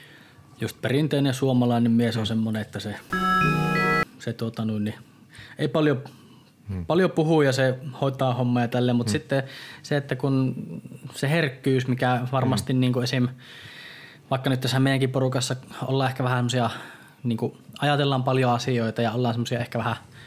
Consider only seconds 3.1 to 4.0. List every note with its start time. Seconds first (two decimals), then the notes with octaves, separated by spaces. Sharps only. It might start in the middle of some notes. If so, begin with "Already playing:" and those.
3.13 F#3 F#4 E6 G#6
3.41 D#3 B3 G#4 D#7
3.75 F#4 A#4 B6